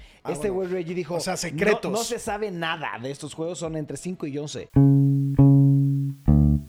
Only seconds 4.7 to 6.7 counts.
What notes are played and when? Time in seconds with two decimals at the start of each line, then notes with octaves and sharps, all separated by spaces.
4.76 C#3
5.39 C#3
6.28 D2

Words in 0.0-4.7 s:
Ah, este güey bueno. Reggie dijo... O sea, secretos. No, no se sabe nada de estos juegos, son entre 5 y 11.